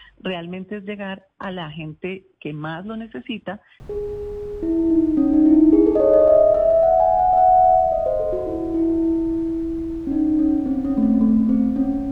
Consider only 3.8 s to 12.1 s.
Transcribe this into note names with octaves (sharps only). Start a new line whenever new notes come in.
G#4
E4
D#4
C#4
D#4
E4
G#4
A4
D#5
C#5
D#5
E5
E5
E5
F#5
G#5
F#5
E5
F#5
E5
D#5
C5
A4
F#4
E4
E4
C#4
D#4
C#4
C4
C#4
A3
C4
A3
C4
C#4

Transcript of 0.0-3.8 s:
Realmente es llegar a la gente que más lo necesita